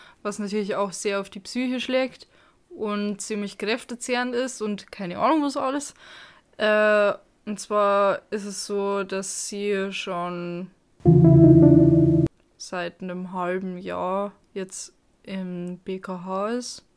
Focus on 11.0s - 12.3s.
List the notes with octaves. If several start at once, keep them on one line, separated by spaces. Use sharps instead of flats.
E2 C#3 E3 F4
E4
D#4
D4